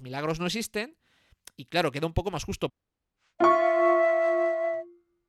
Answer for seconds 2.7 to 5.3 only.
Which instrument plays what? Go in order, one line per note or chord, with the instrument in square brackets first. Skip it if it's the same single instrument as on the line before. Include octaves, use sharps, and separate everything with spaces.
[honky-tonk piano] F4 C#6 [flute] E5